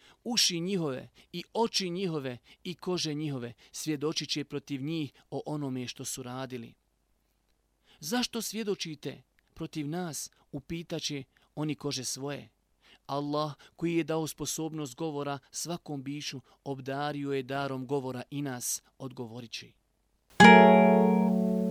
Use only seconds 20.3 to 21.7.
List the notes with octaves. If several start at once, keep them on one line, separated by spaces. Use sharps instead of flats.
F#3 A3 G#4 A#4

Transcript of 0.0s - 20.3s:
uši njihove i oči njihove i kože njihove svjedočit će protiv njih o onome što su radili. Zašto svjedočite protiv nas, upitaće oni kože svoje. Allah koji je dao sposobnost govora svakom bišu, obdario je darom govora i nas, odgovorići.